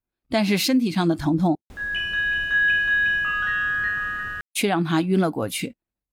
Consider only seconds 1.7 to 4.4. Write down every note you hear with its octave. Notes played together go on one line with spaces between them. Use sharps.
G#6
D#7 F#7
G#6
D#7 F#7
G#6
D#7 F#7
G#6
D#7 F#7
D#6
F#6 A#6
D#6
F#6 A#6
D#6
F#6 A#6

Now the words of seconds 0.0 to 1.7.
但是身体上的疼痛。